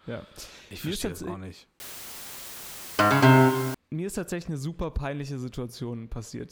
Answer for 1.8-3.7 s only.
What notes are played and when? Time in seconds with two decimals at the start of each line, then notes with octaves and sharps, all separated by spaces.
2.99 G#2
3.11 C#3
3.22 C3